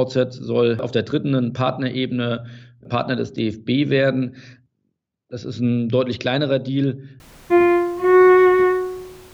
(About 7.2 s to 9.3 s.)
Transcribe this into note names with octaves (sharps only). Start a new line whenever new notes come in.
F4
F#4